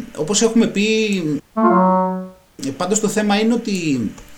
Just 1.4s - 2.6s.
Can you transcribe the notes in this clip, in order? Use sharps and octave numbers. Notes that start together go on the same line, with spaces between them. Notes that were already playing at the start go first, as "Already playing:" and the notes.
A3
F4
F#3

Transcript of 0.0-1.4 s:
όπως έχουμε πει,